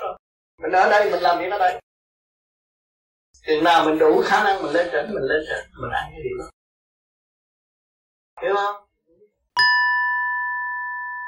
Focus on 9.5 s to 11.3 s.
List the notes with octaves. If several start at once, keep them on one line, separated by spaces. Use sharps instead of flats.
B5 A6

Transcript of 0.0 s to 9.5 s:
rồi. Mình ở đây, mình làm việc ở đây. Chừng nào mình đủ khả năng mình lên trển mình lên trển mình ăn cái điều đó. Hiểu không?